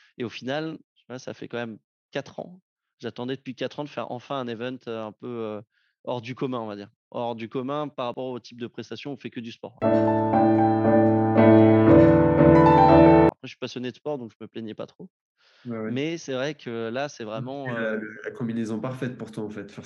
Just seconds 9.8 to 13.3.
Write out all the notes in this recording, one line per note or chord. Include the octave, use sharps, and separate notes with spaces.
A2 A3 D4 E5
A5
A2 A3 D4 G5
G5
A2 A3 D4 D5
A2 A3 D4
E2 D3 B3 D4
E2 D3 B3 D4
B5
A5
G5
E2 D3 B3 D4 E5
A4